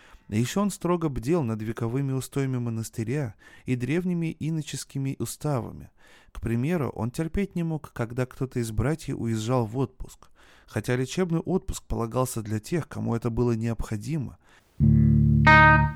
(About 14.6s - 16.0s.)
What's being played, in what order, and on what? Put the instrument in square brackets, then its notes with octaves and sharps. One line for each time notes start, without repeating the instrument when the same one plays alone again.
[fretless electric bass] D2 A2
[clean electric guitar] D#4